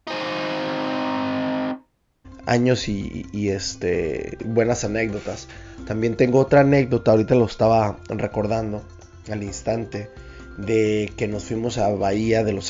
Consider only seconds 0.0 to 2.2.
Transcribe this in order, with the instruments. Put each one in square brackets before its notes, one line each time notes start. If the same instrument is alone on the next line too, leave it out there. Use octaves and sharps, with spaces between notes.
[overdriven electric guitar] C4 D#4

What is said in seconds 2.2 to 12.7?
años y, este, buenas anécdotas. También tengo otra anécdota, ahorita lo estaba recordando al instante, de que nos fuimos a Bahía de Los